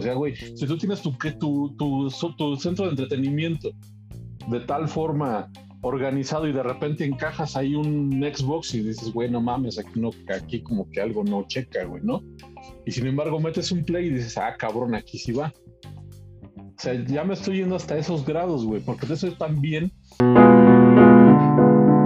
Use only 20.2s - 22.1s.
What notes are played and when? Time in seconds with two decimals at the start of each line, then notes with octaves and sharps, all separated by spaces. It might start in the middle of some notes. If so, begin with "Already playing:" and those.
Already playing: B2
20.35 G#3 B3 F4 G#4
20.67 B2
20.97 G#3 B3 F4 G#4
21.27 D3
21.57 G#3 B3 F4
21.88 D3